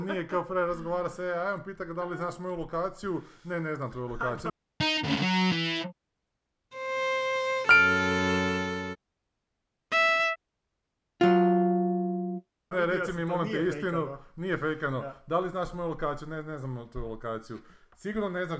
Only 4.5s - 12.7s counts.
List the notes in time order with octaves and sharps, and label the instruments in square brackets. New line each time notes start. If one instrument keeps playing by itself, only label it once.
[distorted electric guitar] D#4
D2 C#3
F#3
E3
[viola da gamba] C5
[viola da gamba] F#2 A4 [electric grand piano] F6 D7
[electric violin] E5
[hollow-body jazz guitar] F#3 F4